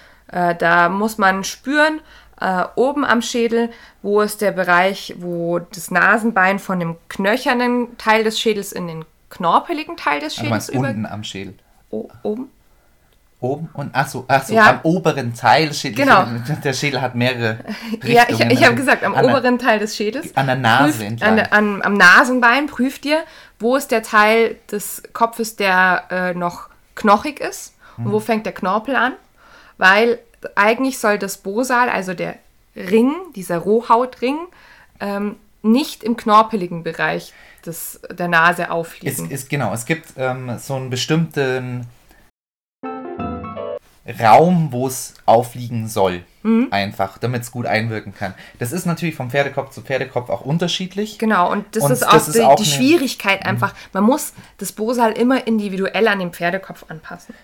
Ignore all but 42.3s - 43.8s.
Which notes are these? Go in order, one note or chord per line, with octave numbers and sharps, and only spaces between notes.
C4 A4 G5 E6
F4 G4
E2 G2 A3 B3 F5 E6
C#6 E6
A4 B4 C#5 D5 E5